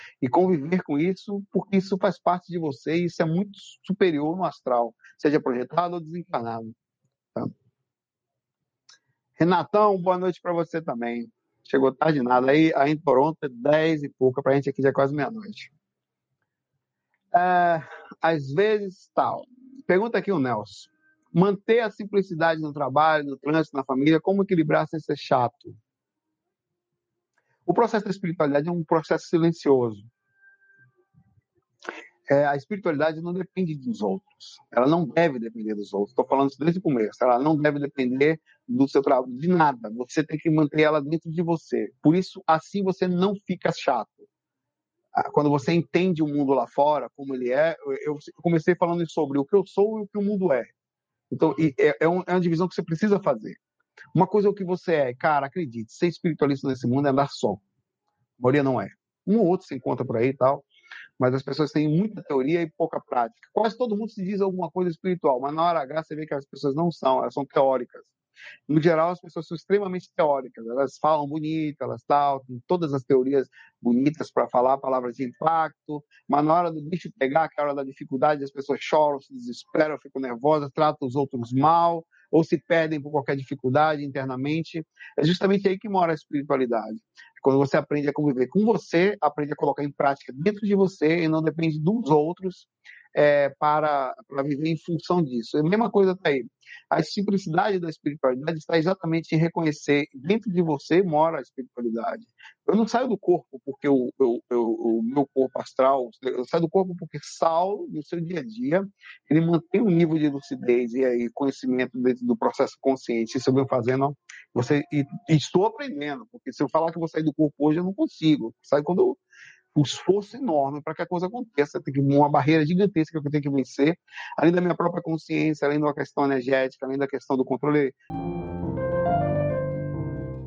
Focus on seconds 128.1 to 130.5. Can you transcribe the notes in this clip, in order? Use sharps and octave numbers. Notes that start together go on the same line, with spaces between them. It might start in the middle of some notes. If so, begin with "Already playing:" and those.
Already playing: A1 G5
F3
F2
C2
C5
F3
C5
G1 F5
D5
G1
D5
G1 C5
G1
C2
C2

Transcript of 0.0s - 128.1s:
e conviver com isso, porque isso faz parte de você e isso é muito superior no astral, seja projetado ou desencarnado. Tá? Renatão, boa noite para você também. Chegou tarde nada. Aí, aí em Toronto é 10 e pouca, para a gente aqui já é quase meia-noite. É, às vezes, tal. Pergunta aqui o Nelson. Manter a simplicidade no trabalho, no trânsito, na família, como equilibrar sem ser chato? O processo da espiritualidade é um processo silencioso. É, a espiritualidade não depende dos outros. Ela não deve depender dos outros. Estou falando isso desde o começo. Ela não deve depender do seu trabalho, de nada. Você tem que manter ela dentro de você. Por isso, assim você não fica chato. Ah, quando você entende o mundo lá fora, como ele é, eu comecei falando sobre o que eu sou e o que o mundo é. Então, é, é, uma divisão que você precisa fazer. Uma coisa é o que você é, cara, acredite, ser espiritualista nesse mundo é andar só. A maioria não é. Um ou outro se encontra por aí e tal, mas as pessoas têm muita teoria e pouca prática. Quase todo mundo se diz alguma coisa espiritual, mas na hora H você vê que as pessoas não são, elas são teóricas. No geral, as pessoas são extremamente teóricas, elas falam bonito, elas tal, têm todas as teorias bonitas para falar palavras de impacto, mas na hora do bicho pegar, que é a hora da dificuldade, as pessoas choram, se desesperam, ficam nervosas, tratam os outros mal, ou se perdem por qualquer dificuldade internamente. É justamente aí que mora a espiritualidade. Quando você aprende a conviver com você, aprende a colocar em prática dentro de você e não depende dos outros é, para, para viver em função disso. É a mesma coisa está aí. A simplicidade da espiritualidade está exatamente em reconhecer dentro de você mora a espiritualidade. Eu não saio do corpo porque o, o, o, o meu corpo astral, eu saio do corpo porque Saulo, no seu dia a dia, ele mantém um nível de lucidez e conhecimento dentro do processo consciente. Isso eu venho fazendo, você, e, e estou aprendendo, porque se eu falar que eu vou sair do corpo hoje, eu não consigo. Sai quando eu um esforço enorme para que a coisa aconteça. Tem uma barreira gigantesca que eu tenho que vencer, além da minha própria consciência, além da questão energética, além da questão do controle,